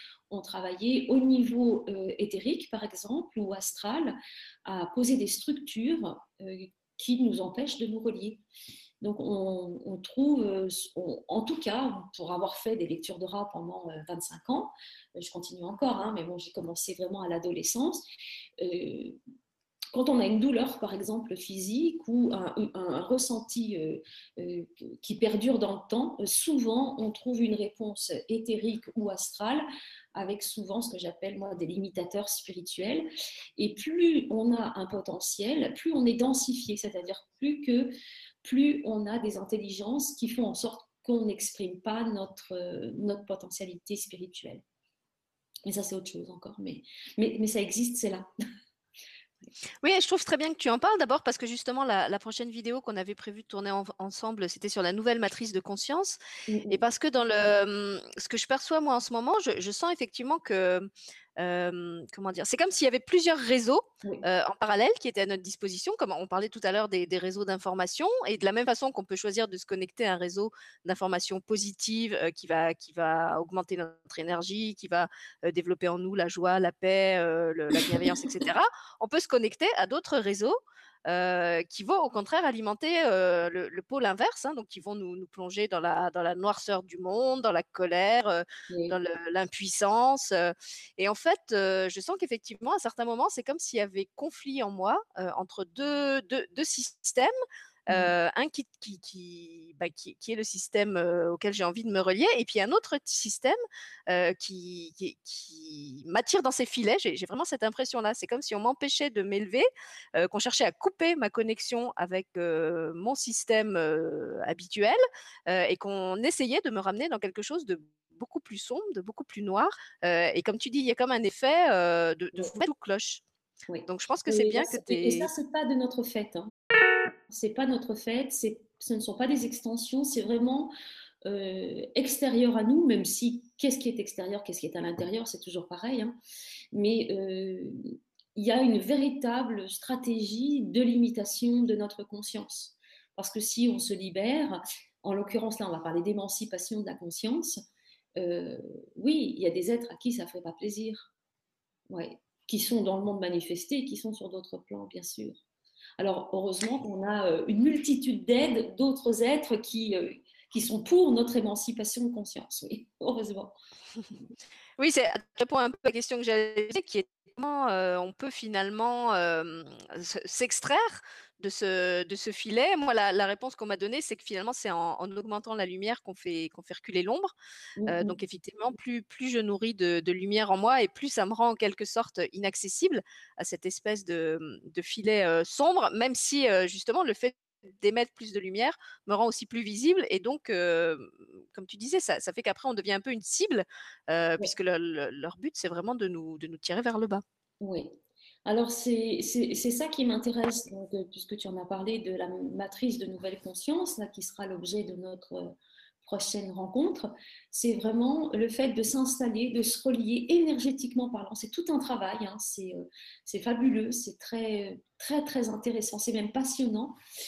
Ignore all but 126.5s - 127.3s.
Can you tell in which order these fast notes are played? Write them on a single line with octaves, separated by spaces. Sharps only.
A#4 A4 A#5 F#4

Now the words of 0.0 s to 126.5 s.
ont travaillé au niveau euh, éthérique, par exemple, ou astral, à poser des structures qui nous empêchent de nous relier. Donc on, trouve, euh, en tout cas, pour avoir fait des lectures de rap pendant 25 euh, ans, euh, je continue encore, hein, mais bon, j'ai commencé vraiment à l'adolescence. Quand on a une douleur, par exemple, physique ou un, ressenti qui perdure dans le temps, souvent on trouve une réponse éthérique ou astrale avec souvent ce que j'appelle moi des limitateurs spirituels. Et plus on a un potentiel, plus on est densifié, c'est-à-dire plus que plus on a des intelligences qui font en sorte qu'on n'exprime pas notre, euh, notre potentialité spirituelle. Mais ça, c'est autre chose encore. Mais, mais, mais ça existe, c'est là. Oui, je trouve très bien que tu en parles d'abord parce que justement la, prochaine vidéo qu'on avait prévu de tourner ensemble, c'était sur la nouvelle matrice de conscience. Et parce que dans le ce que je perçois moi en ce moment, je, je sens effectivement que euh, comment dire, c'est comme s'il y avait plusieurs réseaux euh, en parallèle qui étaient à notre disposition, comme on parlait tout à l'heure des, des, réseaux d'information, et de la même façon qu'on peut choisir de se connecter à un réseau d'information positive euh, qui va qui va augmenter notre énergie, qui va développer en nous la joie, la paix, la bienveillance, etc. On peut se connecter à d'autres réseaux euh, qui vont au contraire alimenter euh, le, pôle inverse, hein, donc qui vont nous, nous, plonger dans la, dans la noirceur du monde, dans la colère, euh, dans l'impuissance. et en fait, je sens qu'effectivement, à certains moments, c'est comme s'il y avait conflit en moi entre deux, deux, deux systèmes euh, un qui, qui, qui, bah, qui, qui, est le système euh, auquel j'ai envie de me relier, et puis un autre système euh, qui, qui, qui m'attire dans ses filets. J'ai vraiment cette impression-là. C'est comme si on m'empêchait de m'élever, euh, qu'on cherchait à couper ma connexion avec mon système habituel, et qu'on essayait de me ramener dans quelque chose de beaucoup plus sombre, de beaucoup plus noir. et comme tu dis, il y a comme un effet de, de cloche. Donc je pense que c'est bien que tu Et ça, c'est pas de notre fait. Hein.